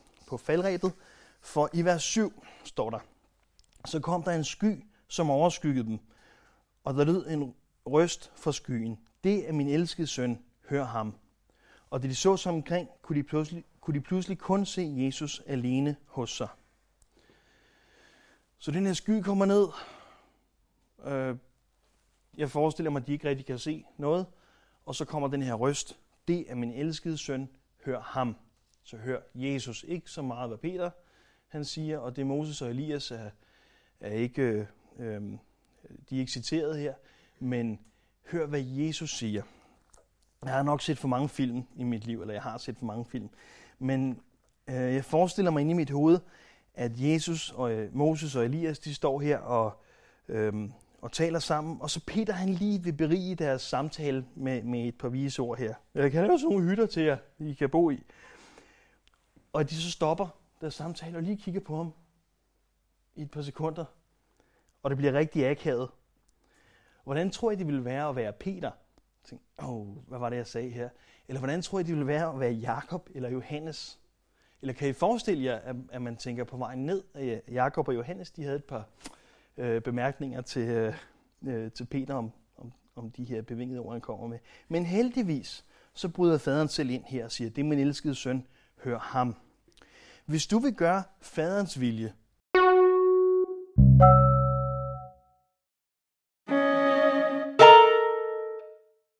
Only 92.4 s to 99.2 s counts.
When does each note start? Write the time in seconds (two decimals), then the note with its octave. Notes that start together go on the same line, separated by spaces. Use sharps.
92.55 F#4
93.78 C2
94.00 C#5 F#5 E6
96.49 C#4 D#5
97.59 A4 A#4 D#5 G#5 A#5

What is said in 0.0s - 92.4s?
på faldrebet, for i vers 7 står der, så kom der en sky, som overskyggede dem, og der lød en røst fra skyen. Det er min elskede søn, hør ham. Og da de så sig omkring, kunne de, pludselig, kunne de pludselig kun se Jesus alene hos sig. Så den her sky kommer ned. Øh, jeg forestiller mig, at de ikke rigtig kan se noget. Og så kommer den her røst. Det er min elskede søn, hør ham. Så hør Jesus ikke så meget, hvad Peter han siger, og det Moses og Elias er, er ikke, øh, de er ikke citeret her, men hør, hvad Jesus siger. Jeg har nok set for mange film i mit liv, eller jeg har set for mange film, men øh, jeg forestiller mig inde i mit hoved, at Jesus og øh, Moses og Elias, de står her og, øh, og taler sammen, og så Peter han lige vil berige deres samtale med, med et par vise ord her. Jeg kan lave sådan nogle hytter til jer, I kan bo i. Og de så stopper deres samtale og lige kigger på ham i et par sekunder, og det bliver rigtig akavet. Hvordan tror I, det ville være at være Peter? Åh, oh, hvad var det, jeg sagde her? Eller hvordan tror I, det ville være at være Jakob eller Johannes? Eller kan I forestille jer, at, at man tænker på vejen ned? at øh, Jakob og Johannes, de havde et par øh, bemærkninger til, øh, øh, til Peter om, om, om de her bevingede ord, han kommer med. Men heldigvis, så bryder faderen selv ind her og siger, det er min elskede søn, hør ham. Hvis du vil gøre faderens vilje,